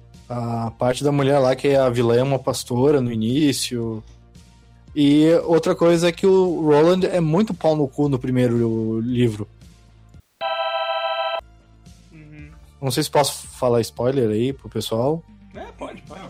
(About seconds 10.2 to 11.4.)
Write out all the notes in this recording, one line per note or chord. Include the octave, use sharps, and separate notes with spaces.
E5 G5 B5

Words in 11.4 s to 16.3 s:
Uhum. Não sei se posso falar spoiler aí pro pessoal. É, pode, pode.